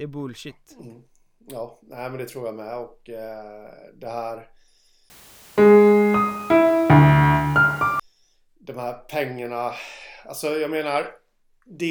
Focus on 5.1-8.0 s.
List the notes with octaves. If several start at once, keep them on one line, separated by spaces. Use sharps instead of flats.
G#3
D#6
E4
D2
F6
D6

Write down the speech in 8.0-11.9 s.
De här pengarna Alltså jag menar Det